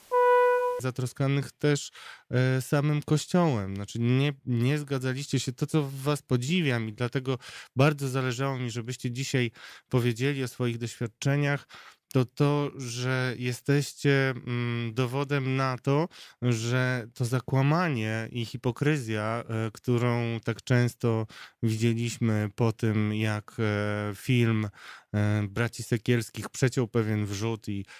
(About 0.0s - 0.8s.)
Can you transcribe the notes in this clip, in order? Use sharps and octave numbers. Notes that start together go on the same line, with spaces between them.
B4